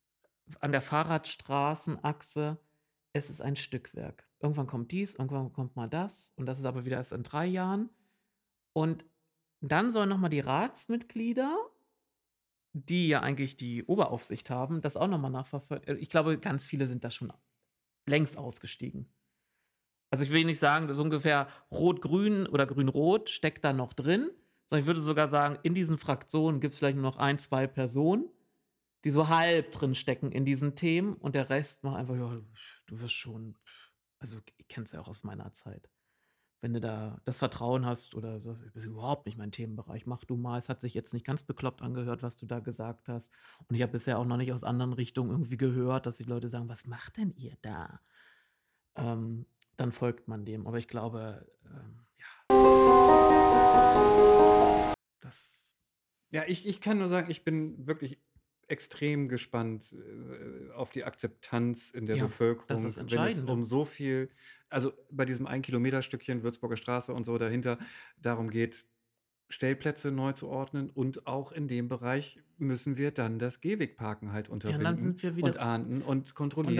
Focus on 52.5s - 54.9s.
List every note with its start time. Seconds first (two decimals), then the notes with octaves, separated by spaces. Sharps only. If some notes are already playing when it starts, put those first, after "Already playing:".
Already playing: C4 G4
52.64 C5
52.87 B3
53.08 D#4
53.30 D#4
53.52 B3
53.74 B3
53.95 G#3
54.18 G#4
54.39 D#4
54.61 F5